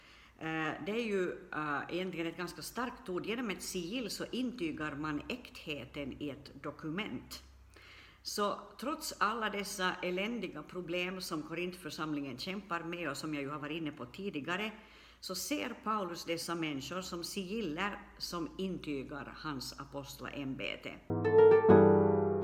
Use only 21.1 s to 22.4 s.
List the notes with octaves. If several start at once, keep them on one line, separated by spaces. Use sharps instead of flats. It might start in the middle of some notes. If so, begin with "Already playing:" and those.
Already playing: G#2 E3 G#3 B3 D#4
A4
A#4
G4 A4
G2 E3 G3 F#4 G#4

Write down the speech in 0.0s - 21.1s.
eh, Det är ju eh, egentligen ett ganska starkt ord. Genom ett sigill så intygar man äktheten i ett dokument. Så trots alla dessa eländiga problem som Korintförsamlingen kämpar med och som jag ju har varit inne på tidigare, så ser Paulus dessa människor som sigiller som intygar hans apostlaämbete.